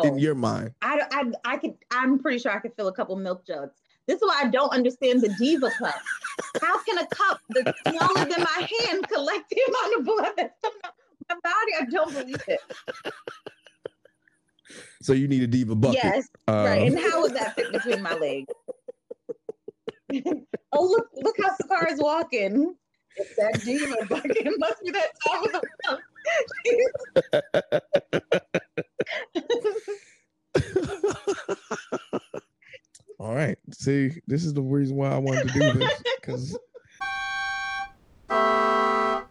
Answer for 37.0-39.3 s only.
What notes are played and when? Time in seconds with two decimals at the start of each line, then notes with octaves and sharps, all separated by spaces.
37.01 G5 C#6
38.30 A3 B3 G4 E5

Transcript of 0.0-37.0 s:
In your mind, I, I I could. I'm pretty sure I could fill a couple milk jugs. This is why I don't understand the diva cup. How can a cup that's smaller than my hand collect the amount of blood that's coming out my body? I don't believe it. So you need a diva bucket. Yes, uh, right. And how would that fit between my legs? oh look! Look how Sakar is walking. It's that diva bucket. It must be that top of the All right. See, this is the reason why I wanted to do this because